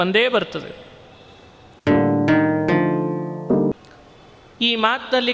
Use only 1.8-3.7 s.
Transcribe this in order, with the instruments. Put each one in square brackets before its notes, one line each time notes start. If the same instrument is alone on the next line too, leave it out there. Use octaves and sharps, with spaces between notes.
[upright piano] A2 G3 A#3 F4 [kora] D3
[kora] D#3
[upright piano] D3 A3 D#4 [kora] F3
[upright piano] D3 G3 A#3 D#4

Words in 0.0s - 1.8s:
ಬಂದೇ ಬರ್ತದೆ.